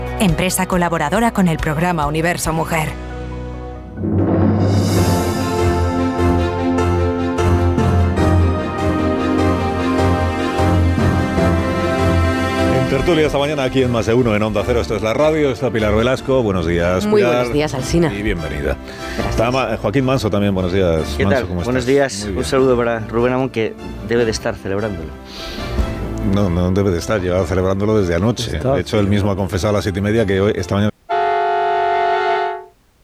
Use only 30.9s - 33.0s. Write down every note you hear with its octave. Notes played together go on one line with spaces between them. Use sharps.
F#4 G#4 A4 F5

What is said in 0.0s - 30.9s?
Empresa colaboradora con el programa Universo Mujer. Tertulia esta mañana aquí en Más de Uno en Onda Cero. Esto es la radio. Está Pilar Velasco. Buenos días, Muy Pilar. buenos días, Alsina. Y bienvenida. Está Ma- Joaquín Manso también. Buenos días. ¿Qué Manso, tal? ¿cómo Buenos estás? días. Muy Un bien. saludo para Rubén Amón que debe de estar celebrándolo. No, no debe de estar. Lleva celebrándolo desde anoche. de hecho, él mismo ha confesado a las siete y media que hoy, esta mañana